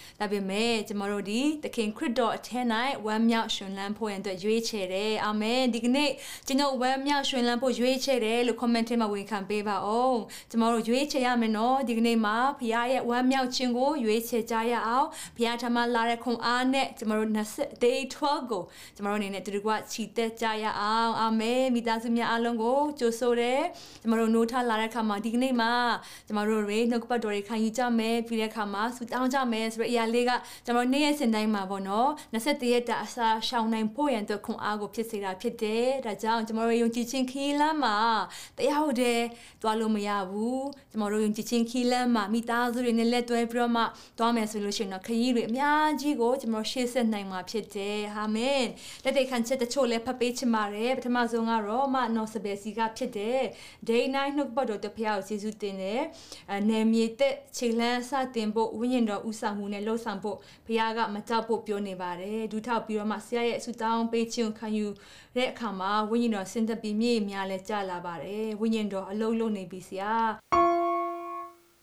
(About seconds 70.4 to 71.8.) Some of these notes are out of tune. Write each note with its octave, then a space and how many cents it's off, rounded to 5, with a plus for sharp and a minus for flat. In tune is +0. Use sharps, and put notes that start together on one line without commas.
F4 -30 C#6 -20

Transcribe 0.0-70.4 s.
ဒါပေမဲ့ကျမတို့ဒီသခင်ခရစ်တော်အထက်၌ဝမ်းမြောက်ရှင်လန်းဖို့ရန်အတွက်ရွေးချယ်တယ်အာမင်ဒီကနေ့ ကျွန်တော်ဝမ်းမြောက်ရှင်လန်းဖို့ရွေးချယ်တယ်လို့ comment ထဲမှာဝန်ခံပေးပါအောင် ကျွန်တော်တို့ရွေးချယ်ရမယ်နော်ဒီကနေ့မှာဖခင်ရဲ့ဝမ်းမြောက်ခြင်းကိုရွေးချယ်ကြရအောင်ဖခင်ထမလာတဲ့ခွန်အားနဲ့ကျွန်တော်တို့ day 12ကို ကျွန်တော်တို့အနေနဲ့တူတူကချီတက်ကြရအောင်အာမင်မိသားစုများအားလုံးကိုကြိုဆိုတယ်ကျွန်တော်တို့နိုးထလာတဲ့အခါမှာဒီကနေ့မှာကျွန်တော်တို့ရေနှုတ်ကပတ်တော်တွေခံယူကြမယ်ပြီးတဲ့အခါမှာဆူတောင်းကြမယ်ဆိုတဲ့အရာလေးက ကျွန်တော်နေ့ရက်စဉ်တိုင်းမှာပေါ့နော်27ရက်တာအစာရှောင်နိုင်ဖို့ရန်အတွက်ခွန်အားကိုဖြစ်စေတာဖြစ်တယ်ဒါကြောင့်ကျွန်တော်တို့ယုံကြည်ခြင်းခီးလမ်းမှာ တရားဟုတ်တယ်တွားလို့မရဘူးကျွန်တော်တို့ယုံကြည်ခြင်းခီးလမ်းမှာမိသားစုတွေနဲ့လက်တွဲပြီးတော့မှတွားမယ်ဆိုလို့ရှိရင်တော့ခရီးတွေအများကြီးကိုကျွန်တော်ရှေ့ဆက်နိုင်မှာဖြစ်တယ်အာမင်လက်တွေခံချက်တချို့လည်းဖတ်ပေးချင်ပါတယ်ပထမဆုံးကတော့မနော်စပယ်စီကဖြစ်တယ် day night နှုတ်ပတ်တော်တဖျားကိုကျေးဇူးတင်တယ် အနေမြေသက်ခြေလန်းစတင်ဖို့ဝိညာဉ်တော်ဥဆောင်မှုနဲ့လှုပ်ဆောင်ဖို့ဘုရားကမကြောက်ဖို့ပြောနေပါတယ်ဒုထောက်ပြီးတော့မှဆရာရဲ့အဆုတောင်းပေးခြင်းခံယူတဲ့အခါမှာဝိညာဉ်တော်ဆင်သက်ပြီးမြေများလဲကြာလာပါတယ်ဝိညာဉ်တော်အလုံးလုံးနေပြီဆရာ